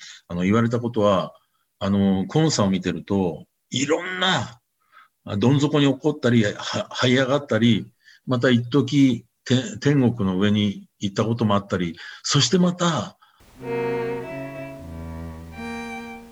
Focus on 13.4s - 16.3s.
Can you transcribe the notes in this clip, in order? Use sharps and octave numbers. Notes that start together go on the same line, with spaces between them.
C3 F#3 A#3
C#3 E4
E2
A#3 G5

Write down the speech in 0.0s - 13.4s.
あの、言われたことは、あの、コンサを見てると、いろんな、どん底に起こったり、は、這い上がったり、また一時天国の上に行ったこともあったり、そしてまた、